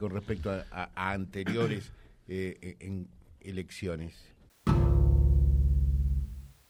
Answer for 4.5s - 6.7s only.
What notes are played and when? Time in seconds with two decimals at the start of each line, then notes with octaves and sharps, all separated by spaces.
4.67 G#1 C#2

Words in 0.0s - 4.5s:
con respecto a, anteriores eh, en elecciones?